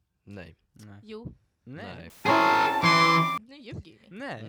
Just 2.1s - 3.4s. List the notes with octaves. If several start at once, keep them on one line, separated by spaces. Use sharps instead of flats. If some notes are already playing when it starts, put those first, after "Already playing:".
C4 C#4 E4 G#4 A#4 A5
E3 C6 D6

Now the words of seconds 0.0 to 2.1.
Nej. Nej. Jo, Nej.